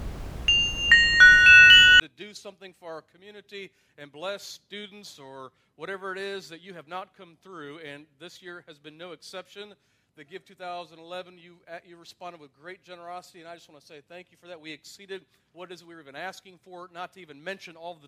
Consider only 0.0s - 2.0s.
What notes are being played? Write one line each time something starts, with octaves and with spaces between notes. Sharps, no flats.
F7
A#6
F#6
E7
F#7